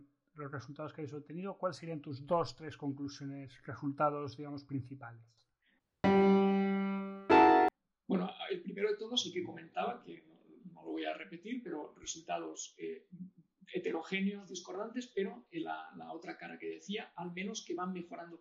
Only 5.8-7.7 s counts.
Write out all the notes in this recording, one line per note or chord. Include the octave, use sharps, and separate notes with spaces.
G3
E4 F#4 G#4 A#4 F#5 A5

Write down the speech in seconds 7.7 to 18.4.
Bueno, el primero de todos, el que comentaba, que no, lo voy a repetir, pero resultados eh, heterogéneos, discordantes, pero en la, la, otra cara que decía, al menos que van mejorando